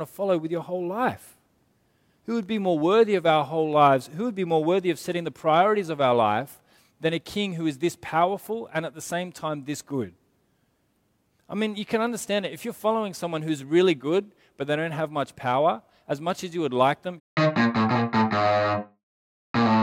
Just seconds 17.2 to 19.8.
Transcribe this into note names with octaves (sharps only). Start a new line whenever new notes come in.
D#3
A#2
A2
B2
A#2
A2
G#2
A#2
A2